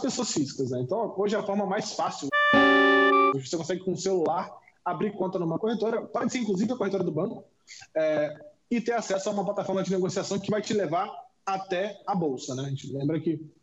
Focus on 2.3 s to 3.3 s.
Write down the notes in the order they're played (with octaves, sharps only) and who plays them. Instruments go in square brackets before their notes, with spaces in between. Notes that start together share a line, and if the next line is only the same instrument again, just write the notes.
[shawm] D5
[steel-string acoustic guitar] C#4 F#4 G4
[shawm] D6